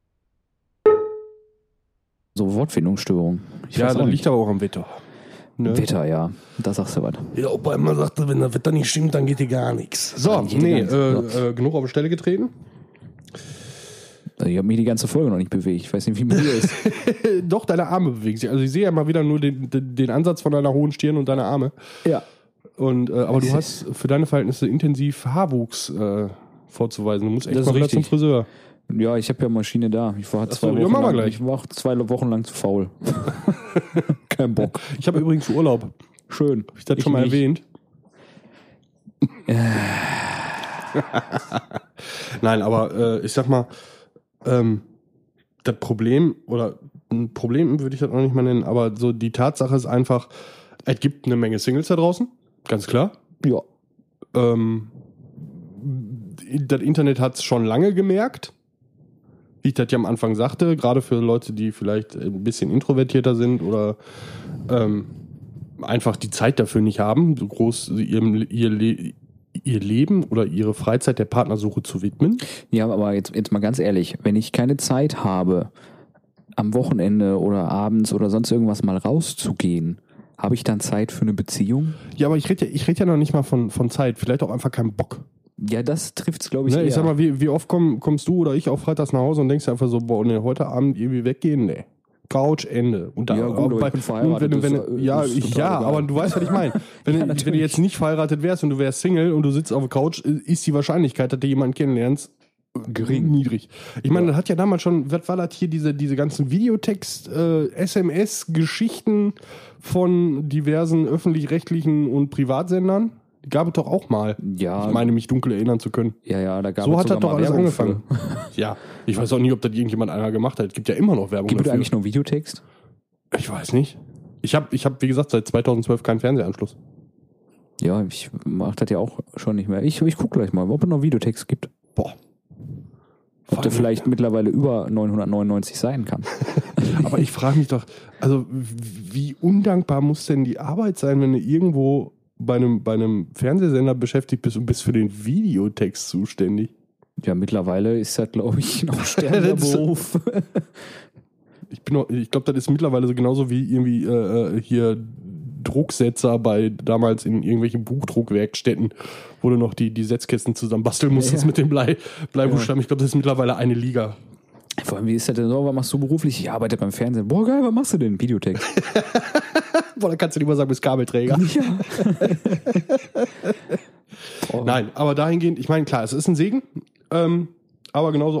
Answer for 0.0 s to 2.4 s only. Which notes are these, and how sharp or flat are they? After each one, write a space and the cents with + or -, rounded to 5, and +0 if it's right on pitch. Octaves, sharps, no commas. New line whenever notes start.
A4 -45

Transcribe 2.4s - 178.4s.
so Wortfindungsstörungen. Ich Ja, das liegt aber auch am Wetter. Ne? Wetter, ja. Da sagst du was. Ja, Opa immer sagte, wenn das Wetter nicht stimmt, dann geht dir gar nichts. So, nee, nichts. äh, äh, genug auf die Stelle getreten. Also ich habe mich die ganze Folge noch nicht bewegt. Ich weiß nicht, wie mir hier ist. Doch, deine Arme bewegen sich. Also ich sehe ja mal wieder nur den, den, den Ansatz von deiner hohen Stirn und deiner Arme. ja. Und, äh, aber du hast für deine Verhältnisse intensiv Haarwuchs äh, vorzuweisen. Du musst echt Das mal wieder zum. Friseur. Ja, ich habe ja Maschine da. Ich war zwei so, Wochen lang, gleich. Ich war zwei Wochen lang zu faul. Kein Bock. Ich habe übrigens Urlaub. Schön. Hab ich das schon mal nicht. erwähnt? Nein, aber äh, ich sag mal, ähm, das Problem, oder ein Problem würde ich das noch nicht mal nennen, aber so die Tatsache ist einfach, es gibt eine Menge Singles da draußen, ganz klar. Ja. Ähm, das Internet hat es schon lange gemerkt. Wie ich das ja am Anfang sagte, gerade für Leute, die vielleicht ein bisschen introvertierter sind oder ähm, einfach die Zeit dafür nicht haben, so groß ihrem, ihr, Le ihr Leben oder ihre Freizeit der Partnersuche zu widmen. Ja, aber jetzt, jetzt mal ganz ehrlich, wenn ich keine Zeit habe, am Wochenende oder abends oder sonst irgendwas mal rauszugehen, habe ich dann Zeit für eine Beziehung? Ja, aber ich rede ja, ich red ja noch nicht mal von, von Zeit, vielleicht auch einfach keinen Bock. Ja, das trifft's, glaube ich, Ne, eher. ich sag mal, wie, wie oft komm, kommst du oder ich auch freitags nach Hause und denkst dir einfach so, boah, ne, heute Abend irgendwie weggehen? Nee. Couch, Ende. Und da, Ja, gut, aber ich bei- bin verheiratet, und Wenn, das wenn, ist, ja, ich, ja egal. aber du weißt, was ich meine. Wenn, Ja, du- wenn du jetzt nicht verheiratet wärst und du wärst Single und du sitzt auf der Couch, ist die Wahrscheinlichkeit, dass du jemanden kennenlernst, gering, niedrig. Ich meine, das hat ja damals schon, was war das hier, diese, diese ganzen Videotext, äh, SMS-Geschichten von diversen öffentlich-rechtlichen und Privatsendern? Gab es doch auch mal. Ja. Ich meine, mich dunkel erinnern zu können. ja, ja, da gab So es hat das doch alles Werbung angefangen. Ja, ich weiß auch nicht, ob das irgendjemand einer gemacht hat. Es gibt ja immer noch Werbung Gibt es eigentlich noch Videotext? Ich weiß nicht. Ich habe, ich hab, wie gesagt, seit 2012 keinen Fernsehanschluss. Ja, ich mache das ja auch schon nicht mehr. Ich, ich gucke gleich mal, ob es noch Videotext gibt. Boah. Ob der vielleicht mittlerweile über 999 sein kann. Aber ich frage mich doch, also wie undankbar muss denn die Arbeit sein, wenn du irgendwo bei einem, bei einem Fernsehsender beschäftigt bist und bist für den Videotext zuständig? Ja, mittlerweile ist das, glaube ich, noch sterbender Beruf. Ich, bin noch- ich glaube, das ist mittlerweile so genauso wie irgendwie äh, äh, hier Drucksetzer bei damals in irgendwelchen Buchdruckwerkstätten, wo du noch die, die Setzkästen zusammen basteln musstest Ja. mit dem Blei, Bleibuchstaben. Ich glaube, das ist mittlerweile eine Liga. Vor allem, wie ist das denn so? Was machst du beruflich? Ich arbeite beim Fernsehen. Boah, geil, was machst du denn? Videotext. Boah, da kannst du lieber sagen, bist Kabelträger. ja. Nein, aber dahingehend, ich meine, klar, es ist ein Segen, ähm, aber genauso